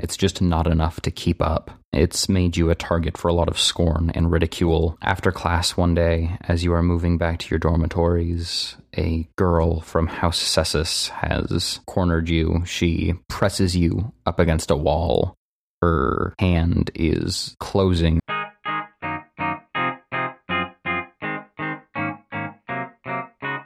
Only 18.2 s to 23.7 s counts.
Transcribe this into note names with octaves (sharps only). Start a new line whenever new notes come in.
D#3 G#3 D#4 G#4
D#3 G#3 D#4 G#4
F#2 D#3 F#3 A#3 D#4
F#2 D#3 F#3 A#3 D#4
C3 F3 C4 D#4 G#4
C3 F3 C4 D#4 G#4
F#2 F3 C4 F4 G#4
F#2 F3 C4 F4 G#4
D#3 G#3 C4
D#3 G#3 C4
G#2 D#3 A#3 C#4
G#2 D#3 A#3 C#4
C3 F#3 A#3
C3 F#3 A#3
C#3 G#3 D#4 F#4